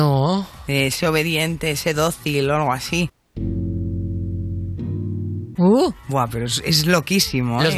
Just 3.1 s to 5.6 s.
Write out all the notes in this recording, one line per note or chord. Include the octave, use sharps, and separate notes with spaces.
F#1 F2 A2
G2 A#2 D#3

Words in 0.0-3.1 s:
No. Ese obediente, ese dócil o algo así.